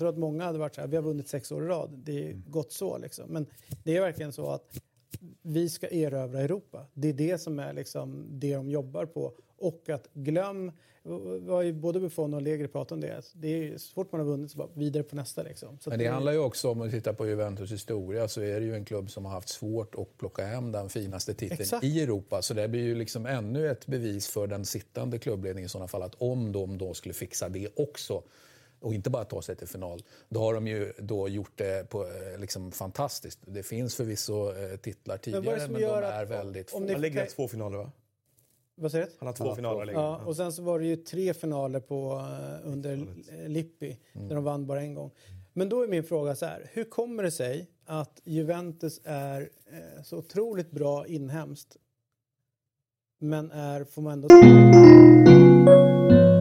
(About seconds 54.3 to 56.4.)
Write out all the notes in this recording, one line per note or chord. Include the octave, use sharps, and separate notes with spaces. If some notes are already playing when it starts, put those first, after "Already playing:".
Already playing: F4
B2 G#3 B3
F4
D#4
C#3 F#3 B3 F4
C#5
G#2 F3 B3